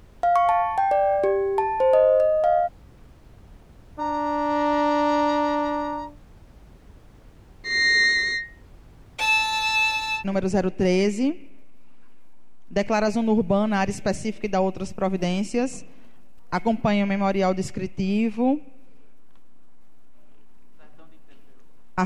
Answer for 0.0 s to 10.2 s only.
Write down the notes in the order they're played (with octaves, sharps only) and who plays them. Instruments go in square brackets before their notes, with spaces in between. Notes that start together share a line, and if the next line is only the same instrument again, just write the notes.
[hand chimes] F5
C#6
A5
G5
D5
G4
A5
C5
D#5
D#5
F5
[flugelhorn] D4 [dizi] A#5
[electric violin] A#6 C7
[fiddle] A5 E6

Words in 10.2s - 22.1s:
número 013, declara a zona urbana, área específica e dá outras providências, acompanha o memorial descritivo, a